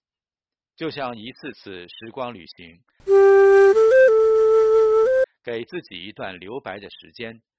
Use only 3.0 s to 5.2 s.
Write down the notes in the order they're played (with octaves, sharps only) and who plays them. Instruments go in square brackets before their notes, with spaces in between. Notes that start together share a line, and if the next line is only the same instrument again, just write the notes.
[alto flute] G4
A4
C5
A4
C5